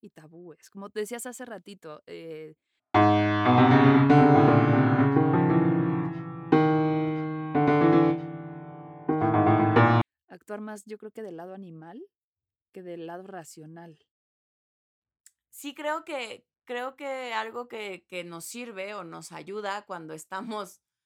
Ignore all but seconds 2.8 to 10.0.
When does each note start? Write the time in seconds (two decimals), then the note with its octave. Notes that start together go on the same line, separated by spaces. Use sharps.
2.94 G#2
3.45 B2
3.58 C3
3.71 C#3
3.84 C#3
3.96 C#3
4.10 D3
4.18 C3
4.22 C#3
4.35 A2
4.47 A#2
4.73 C3
4.99 C#3
5.16 D#3
5.33 F3
5.49 E3
6.52 D#3
7.55 D3
7.67 D3
7.81 E3
7.93 E3
9.09 D#3
9.21 A2
9.34 G#2
9.46 A2
9.59 A2
9.76 A#2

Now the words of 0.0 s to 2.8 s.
Y tabúes. Como te decías hace ratito, eh,